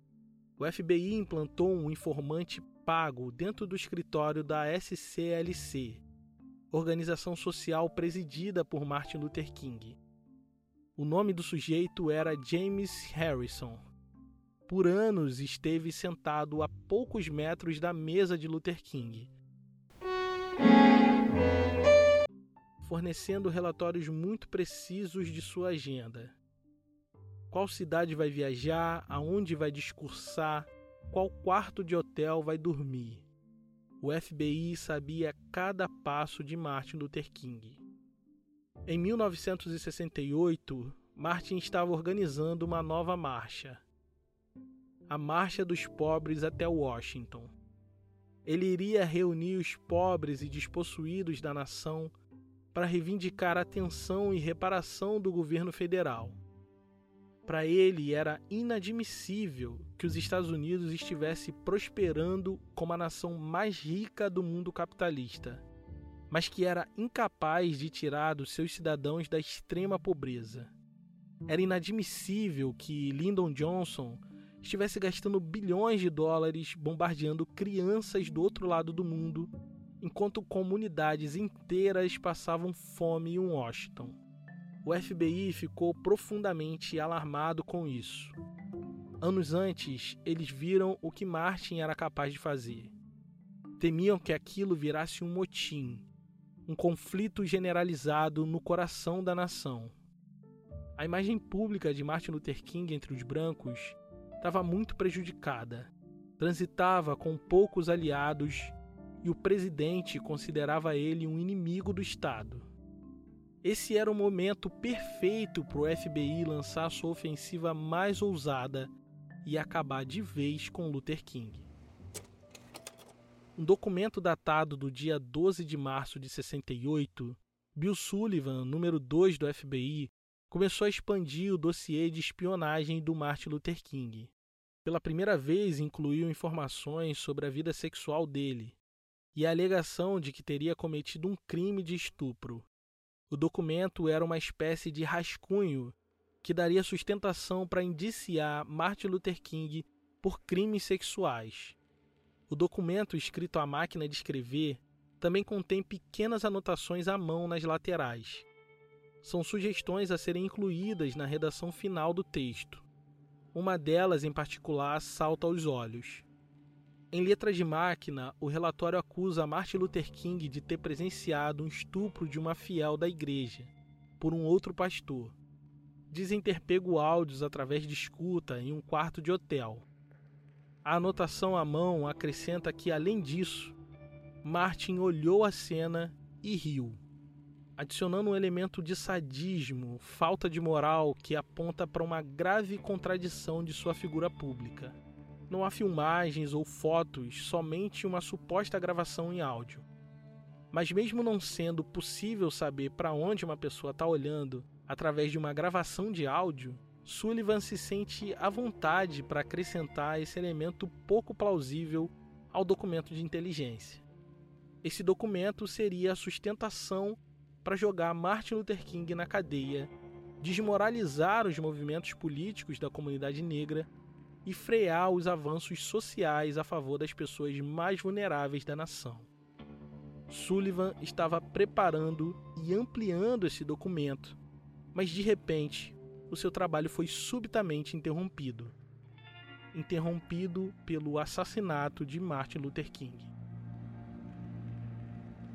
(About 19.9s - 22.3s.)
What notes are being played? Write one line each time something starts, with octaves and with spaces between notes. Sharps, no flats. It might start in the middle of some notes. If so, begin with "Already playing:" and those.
F#4
F3 A3 B3 C#4 G#4
F2 B3
D5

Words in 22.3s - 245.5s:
fornecendo relatórios muito precisos de sua agenda. Qual cidade vai viajar, aonde vai discursar, qual quarto de hotel vai dormir. o FBI sabia cada passo de Martin Luther King. Em 1968, Martin estava organizando uma nova marcha, a Marcha dos Pobres até Washington. Ele iria reunir os pobres e despossuídos da nação para reivindicar a atenção e reparação do governo federal. Para ele era inadmissível que os Estados Unidos estivesse prosperando como a nação mais rica do mundo capitalista, mas que era incapaz de tirar dos seus cidadãos da extrema pobreza. Era inadmissível que Lyndon Johnson estivesse gastando bilhões de dólares bombardeando crianças do outro lado do mundo, enquanto comunidades inteiras passavam fome em Washington. O FBI ficou profundamente alarmado com isso. Anos antes, eles viram o que Martin era capaz de fazer. Temiam que aquilo virasse um motim, um conflito generalizado no coração da nação. A imagem pública de Martin Luther King entre os brancos estava muito prejudicada. Transitava com poucos aliados e o presidente considerava ele um inimigo do Estado. Esse era o momento perfeito para o FBI lançar sua ofensiva mais ousada e acabar de vez com Luther King. Um documento datado do dia 12 de março de 68, Bill Sullivan, número 2 do FBI, começou a expandir o dossiê de espionagem do Martin Luther King. Pela primeira vez, incluiu informações sobre a vida sexual dele e a alegação de que teria cometido um crime de estupro. O documento era uma espécie de rascunho que daria sustentação para indiciar Martin Luther King por crimes sexuais. O documento, escrito à máquina de escrever, também contém pequenas anotações à mão nas laterais. São sugestões a serem incluídas na redação final do texto. Uma delas, em particular, salta aos olhos. Em letra de máquina, o relatório acusa Martin Luther King de ter presenciado um estupro de uma fiel da igreja por um outro pastor. Dizem ter pego áudios através de escuta em um quarto de hotel. A anotação à mão acrescenta que, além disso, Martin olhou a cena e riu adicionando um elemento de sadismo, falta de moral que aponta para uma grave contradição de sua figura pública. Não há filmagens ou fotos, somente uma suposta gravação em áudio. Mas, mesmo não sendo possível saber para onde uma pessoa está olhando através de uma gravação de áudio, Sullivan se sente à vontade para acrescentar esse elemento pouco plausível ao documento de inteligência. Esse documento seria a sustentação para jogar Martin Luther King na cadeia, desmoralizar os movimentos políticos da comunidade negra e frear os avanços sociais a favor das pessoas mais vulneráveis da nação. Sullivan estava preparando e ampliando esse documento, mas de repente o seu trabalho foi subitamente interrompido interrompido pelo assassinato de Martin Luther King.